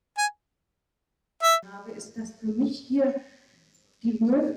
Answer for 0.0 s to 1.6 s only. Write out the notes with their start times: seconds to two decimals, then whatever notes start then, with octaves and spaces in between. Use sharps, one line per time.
0.18 G#5
1.43 E5